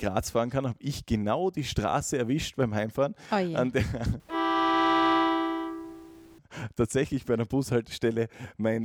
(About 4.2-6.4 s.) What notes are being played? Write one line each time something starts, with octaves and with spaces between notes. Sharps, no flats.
E4 G4